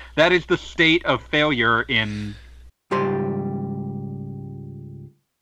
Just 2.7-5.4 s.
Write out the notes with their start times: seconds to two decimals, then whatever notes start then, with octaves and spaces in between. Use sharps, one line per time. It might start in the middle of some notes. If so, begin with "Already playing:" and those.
2.91 C#2 G#2 G3 G4 C5 C6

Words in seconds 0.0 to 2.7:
that is the state of failure in